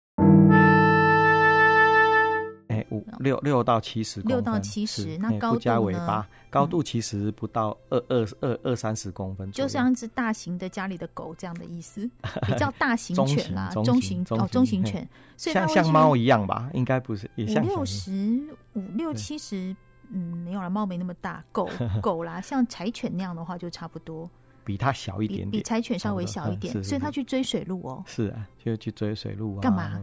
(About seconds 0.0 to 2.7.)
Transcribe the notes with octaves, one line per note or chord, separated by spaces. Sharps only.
G2 D#3 E4
A4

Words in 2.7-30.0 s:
哎，五六六到七十。六到七十，那高？加尾巴，高度其实不到二二二二三十公分，就像一只大型的家里的狗这样的意思，比较大型犬啦，中型哦，中型犬，所以它像像猫一样吧，应该不是，也像五六十五六七十，嗯，没有了，猫没那么大，狗狗啦，像柴犬那样的话就差不多，比它小一点点，比柴犬稍微小一点，所以它去追水鹿哦，是啊，就去追水鹿啊，干嘛？